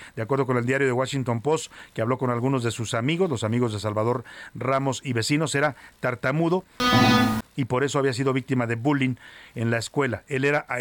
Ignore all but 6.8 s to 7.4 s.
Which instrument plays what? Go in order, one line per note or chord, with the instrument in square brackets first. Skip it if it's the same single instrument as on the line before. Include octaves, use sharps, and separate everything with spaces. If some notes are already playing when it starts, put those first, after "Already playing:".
Already playing: [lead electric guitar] B3
[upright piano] A2
A2